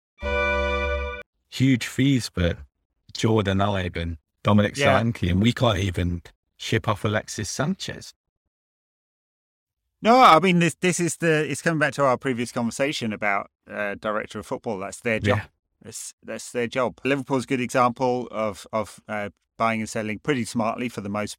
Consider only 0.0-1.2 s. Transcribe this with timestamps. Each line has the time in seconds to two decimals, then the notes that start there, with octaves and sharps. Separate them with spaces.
0.22 C#2 B4 D5 D6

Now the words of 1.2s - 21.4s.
huge fees for Jordan Ibe and Dominic Yeah. Solanke, and we can't even ship off Alexis Sanchez. No, I mean this. This is the. It's coming back to our previous conversation about uh, director of football. That's their job. Yeah. That's that's their job. Liverpool's a good example of of uh, buying and selling pretty smartly for the most